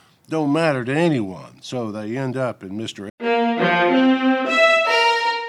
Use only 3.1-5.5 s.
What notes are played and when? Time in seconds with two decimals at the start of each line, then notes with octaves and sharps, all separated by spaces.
3.22 A#3
3.59 F3
3.92 C4
4.47 E5
4.87 A#4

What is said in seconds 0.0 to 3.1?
don't matter to anyone, so they end up in Mr.